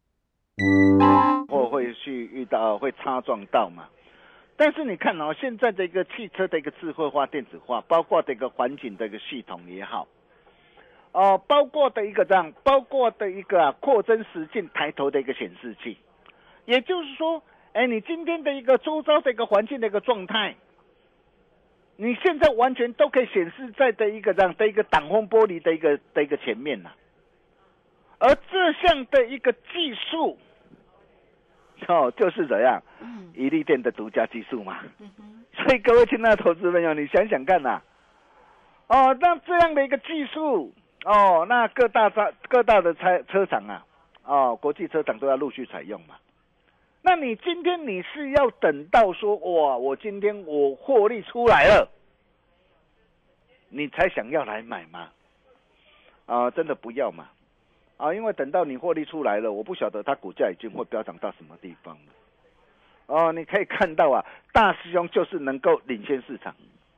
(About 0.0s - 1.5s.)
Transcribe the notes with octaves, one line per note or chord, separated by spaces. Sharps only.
G2 D4 B6
C4 G#5 A5 B5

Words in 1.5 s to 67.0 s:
或会去遇到会擦撞到嘛？但是你看哦，现在的一个汽车的一个智慧化、电子化，包括的一个环境的一个系统也好，哦，包括的一个这样，包括的一个、啊、扩增实境抬头的一个显示器，也就是说，哎，你今天的一个周遭的一个环境的一个状态，你现在完全都可以显示在的一个这样的一个挡风玻璃的一个的一个前面呐、而这项的一个技术，哦，就是怎样，一利店的独家技术嘛。所以各位亲爱的投资朋友，你想想看呐、哦，那这样的一个技术，哦，那各大车各大的车车厂啊，哦，国际车厂都要陆续采用嘛。那你今天你是要等到说哇，我今天我获利出来了，你才想要来买吗？啊，真的不要嘛！啊，因为等到你获利出来了，我不晓得它股价已经会飙涨到什么地方了。哦，你可以看到啊，大师兄就是能够领先市场，